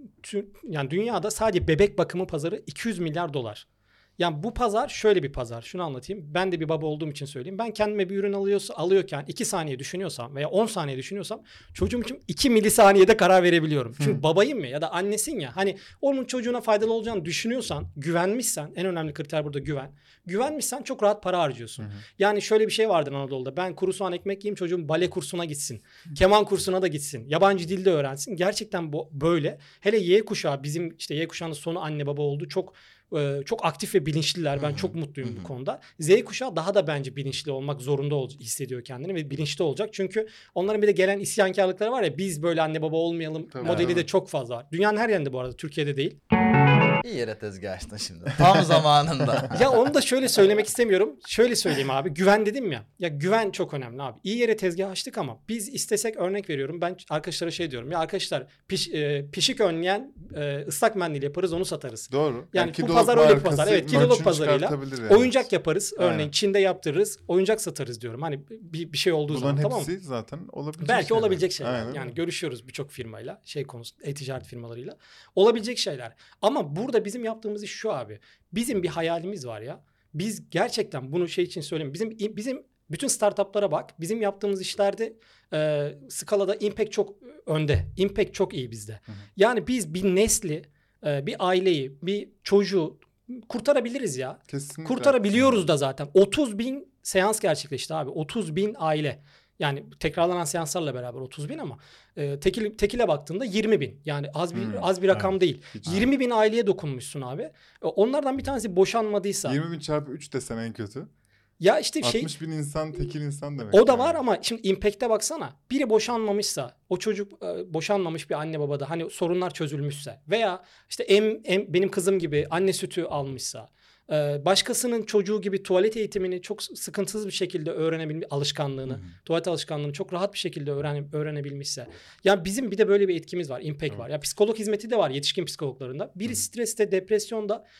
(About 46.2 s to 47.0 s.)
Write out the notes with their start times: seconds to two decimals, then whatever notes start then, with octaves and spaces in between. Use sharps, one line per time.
46.32 F#3 A3
46.53 C#3 F#4 A4
46.67 G#4 B4
46.74 E3 G#3
46.81 A4 C#5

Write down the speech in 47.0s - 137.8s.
İyi yere tezgah açtın şimdi. Tam zamanında. ya onu da şöyle söylemek istemiyorum. Şöyle söyleyeyim abi. Güven dedim ya. Ya güven çok önemli abi. İyi yere tezgah açtık ama biz istesek örnek veriyorum. Ben arkadaşlara şey diyorum. Ya arkadaşlar piş, e, pişik önleyen e, ıslak mendil yaparız onu satarız. Doğru. Yani bu Kidolog pazar öyle bir pazar. Evet, Kidolog merch'ünü pazarıyla. yani. Oyuncak yaparız. Örneğin Aynen. Çin'de yaptırırız. Oyuncak satarız diyorum. Hani bir, bir şey olduğu Bunların zaman tamam hepsi mı? zaten olabilecek Belki şeyler. olabilecek şeyler. Aynen. Yani görüşüyoruz birçok firmayla, şey konusunda, e-ticaret firmalarıyla. Olabilecek şeyler. Ama burada bizim yaptığımız iş şu abi. Bizim bir hayalimiz var ya. Biz gerçekten bunu şey için söyleyeyim. Bizim bizim bütün startuplara bak. Bizim yaptığımız işlerde e, skalada impact çok önde. Impact çok iyi bizde. Yani biz bir nesli, e, bir aileyi, bir çocuğu kurtarabiliriz ya. Kesinlikle. Kurtarabiliyoruz da zaten. 30 bin seans gerçekleşti abi. 30 bin aile. Yani tekrarlanan seanslarla beraber 30 bin ama e, tekil, tekile baktığında 20 bin. Yani az bir Hmm, az bir rakam değil. Hiç. 20 bin aileye dokunmuşsun abi. E, Onlardan bir tanesi boşanmadıysa. 20 bin çarpı 3 desen en kötü. Ya işte şey 60 bin insan tekil insan demek. o da yani. var ama şimdi impact'e baksana. Biri boşanmamışsa, o çocuk e, boşanmamış bir anne babada hani sorunlar çözülmüşse veya işte em, em, benim kızım gibi anne sütü almışsa, e, başkasının çocuğu gibi tuvalet eğitimini çok sıkıntısız bir şekilde öğrenebilmiş alışkanlığını, tuvalet alışkanlığını çok rahat bir şekilde öğren, öğrenebilmişse. Ya bizim bir de böyle bir etkimiz var, impact var. Ya psikolog hizmeti de var yetişkin psikologlarında. Biri streste, depresyonda